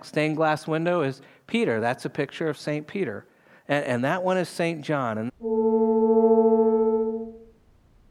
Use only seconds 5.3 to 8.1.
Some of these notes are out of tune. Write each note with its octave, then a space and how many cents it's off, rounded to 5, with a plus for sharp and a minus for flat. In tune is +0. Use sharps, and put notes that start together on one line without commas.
A#3 -45 A4 +0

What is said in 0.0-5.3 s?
stained glass window is Peter. That's a picture of St. Peter. And, and that one is St. John. And